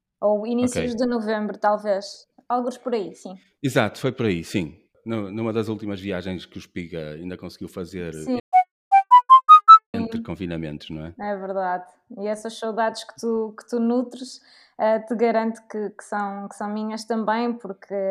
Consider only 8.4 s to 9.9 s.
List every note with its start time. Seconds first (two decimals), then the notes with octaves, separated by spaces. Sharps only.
8.53 F#5
8.92 G5
9.11 B5
9.30 C6
9.49 D#6
9.68 E6